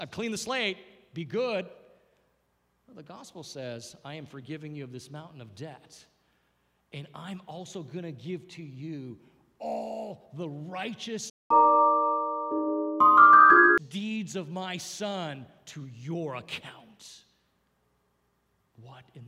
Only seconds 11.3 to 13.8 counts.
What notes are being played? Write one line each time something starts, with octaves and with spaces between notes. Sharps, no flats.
D#4 A#4 D5 A#5 D6
D#4 G#4 D5
C6 D#6
D6 F6
D#6 G6
D4 F4 G#4 F6 G#6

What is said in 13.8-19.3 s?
deeds of my son to your account. What in